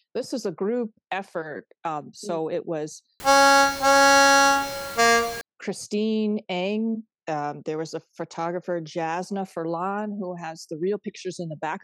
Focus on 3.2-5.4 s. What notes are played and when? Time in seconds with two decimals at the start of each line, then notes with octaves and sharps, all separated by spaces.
3.25 C#4
3.83 C#4
4.98 A#3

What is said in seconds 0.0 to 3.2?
This is a group effort. Um, so mm-hmm. it was